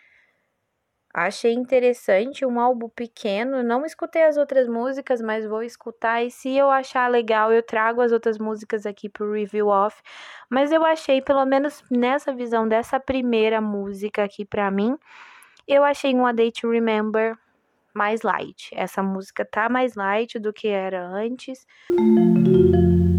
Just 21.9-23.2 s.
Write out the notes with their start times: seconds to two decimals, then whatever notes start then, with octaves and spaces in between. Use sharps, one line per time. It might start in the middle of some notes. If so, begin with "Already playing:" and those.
Already playing: F4
21.98 A3
22.17 F3
22.36 C#3
22.46 F#4
22.54 F2 F4
22.74 F3
22.91 F2